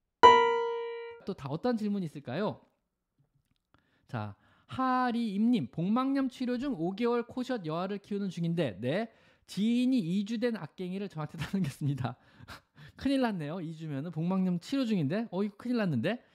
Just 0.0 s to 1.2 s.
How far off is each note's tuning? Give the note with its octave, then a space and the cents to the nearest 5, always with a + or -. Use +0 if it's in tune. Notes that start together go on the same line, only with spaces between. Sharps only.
A#4 +0 B5 +0